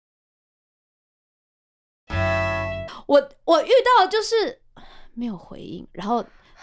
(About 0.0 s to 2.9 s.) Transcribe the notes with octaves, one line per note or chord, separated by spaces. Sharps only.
G1 F#2 A2 E5